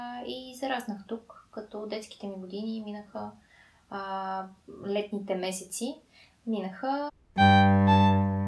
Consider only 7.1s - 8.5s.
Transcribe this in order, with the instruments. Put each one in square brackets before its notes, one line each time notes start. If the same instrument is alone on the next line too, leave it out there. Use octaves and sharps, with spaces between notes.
[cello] G2 [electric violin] G5
[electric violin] A5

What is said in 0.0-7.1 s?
и израснах тук, като детските ми години минаха а, летните месеци. Минаха